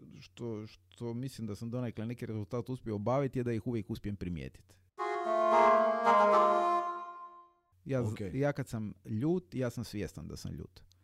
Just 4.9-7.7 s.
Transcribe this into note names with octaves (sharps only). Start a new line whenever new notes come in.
F4 F#4 G#4
A3
A#3 G#4 A#4
A#3
G#3 G#4 A#4
G#4 A#4
F4 G4 A4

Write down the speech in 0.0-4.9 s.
što, što mislim da sam donekle neki rezultat uspio obaviti je da ih uvijek uspijem primijetiti.